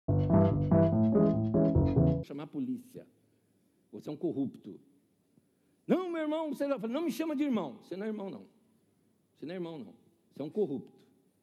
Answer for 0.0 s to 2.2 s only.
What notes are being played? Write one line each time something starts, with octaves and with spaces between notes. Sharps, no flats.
G1
G2 E3
G1
G2 E3
A2
E3 G#3 C#4
A2
E3 G#3 C#4
F#1
E2 C#3 E3